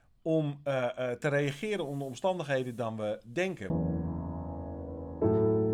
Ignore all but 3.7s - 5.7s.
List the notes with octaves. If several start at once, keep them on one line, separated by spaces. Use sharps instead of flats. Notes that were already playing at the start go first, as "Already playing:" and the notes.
Already playing: F#1 E2 E3
A2 F#3 A3 E4 A4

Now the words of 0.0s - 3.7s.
om eh, eh, te reageren onder omstandigheden dan we denken.